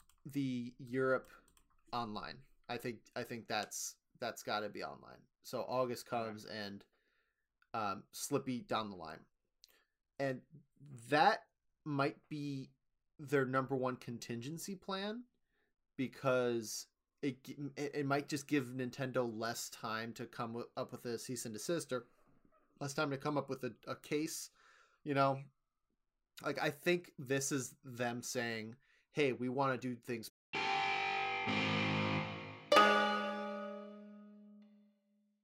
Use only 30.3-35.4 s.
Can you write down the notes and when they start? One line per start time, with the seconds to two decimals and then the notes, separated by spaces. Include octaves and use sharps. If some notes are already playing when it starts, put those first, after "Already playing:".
30.55 G4 A4
31.47 G#2 C4
32.72 G#3 D5